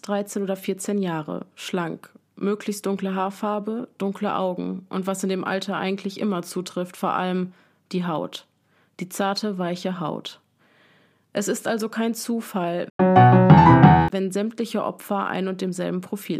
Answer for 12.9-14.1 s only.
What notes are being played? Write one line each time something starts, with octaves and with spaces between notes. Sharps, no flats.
F#3
B2 F#5
F#3
E2
A5
C3 E3 B5
E2 F#5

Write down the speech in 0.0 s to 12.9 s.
dreizehn oder vierzehn Jahre, schlank, möglichst dunkle Haarfarbe, dunkle Augen und was in dem Alter eigentlich immer zutrifft, vor allem die Haut. Die zarte, weiche Haut. Es ist also kein Zufall,